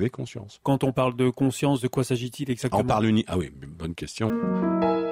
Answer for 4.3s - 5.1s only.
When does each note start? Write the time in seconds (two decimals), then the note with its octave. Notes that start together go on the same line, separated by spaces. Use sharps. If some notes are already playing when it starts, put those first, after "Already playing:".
Already playing: A#3 D#5
4.43 F#3
4.62 E4
4.82 A#4 E5 G#5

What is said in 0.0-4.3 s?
y avait conscience. Quand on parle de conscience, de quoi s'agit-il exactement On parle Ah oui, bonne question,